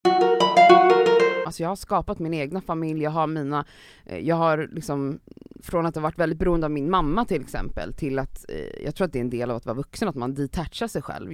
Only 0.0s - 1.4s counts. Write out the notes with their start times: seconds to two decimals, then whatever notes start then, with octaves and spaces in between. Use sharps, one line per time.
0.05 F#4
0.21 A#4
0.40 B5
0.57 F5
0.69 F#4
0.90 A#4
1.06 A#4
1.20 C5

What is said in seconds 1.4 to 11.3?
Alltså jag har skapat min egna familj, jag har mina, eh, jag har liksom, från att ha varit väldigt beroende av min mamma till exempel till att, eh, jag tror att det är en del av att vara vuxen, att man detachar sig själv.